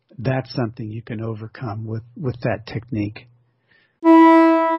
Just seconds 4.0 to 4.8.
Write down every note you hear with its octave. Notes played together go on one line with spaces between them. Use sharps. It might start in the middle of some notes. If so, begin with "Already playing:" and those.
E4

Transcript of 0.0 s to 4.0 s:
that's something you can overcome with with that technique.